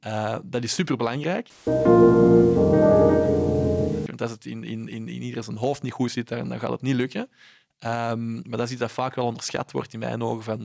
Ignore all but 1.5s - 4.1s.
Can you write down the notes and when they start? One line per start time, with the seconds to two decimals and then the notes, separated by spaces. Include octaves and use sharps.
1.67 C2 D#4
1.85 A#2 F3 F4
2.02 C2
2.20 A#2 F3
2.38 F1
2.55 F2 D#3 G3
2.73 F1 D#4
2.82 D4
2.91 F2 D#3 G3 G#4
3.01 A#4
3.08 F1 D#4
3.27 F2 D3 G#3
3.45 F1
3.62 F2 D3 G#3
3.79 D#2